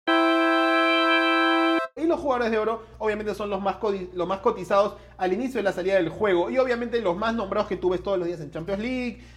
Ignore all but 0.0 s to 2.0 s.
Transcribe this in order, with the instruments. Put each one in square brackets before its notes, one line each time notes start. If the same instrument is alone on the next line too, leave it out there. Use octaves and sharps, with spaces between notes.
[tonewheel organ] E4 G5 [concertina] C5 E5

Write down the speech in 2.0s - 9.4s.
Y los jugadores de oro obviamente son los más, los más cotizados al inicio de la salida del juego. Y obviamente los más nombrados que tú ves todos los días en Champions League,